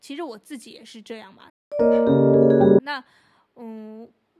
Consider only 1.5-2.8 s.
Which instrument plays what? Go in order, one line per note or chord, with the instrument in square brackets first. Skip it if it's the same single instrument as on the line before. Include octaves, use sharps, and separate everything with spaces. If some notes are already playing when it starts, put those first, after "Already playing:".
[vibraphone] D5
[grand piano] A#3 [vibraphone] C#5 D#5
[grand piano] C#3 [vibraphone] G4 A4
[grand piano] A#3 [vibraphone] G#4
[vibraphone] A4
F#4 G#4
[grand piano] G3 [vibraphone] G4 A4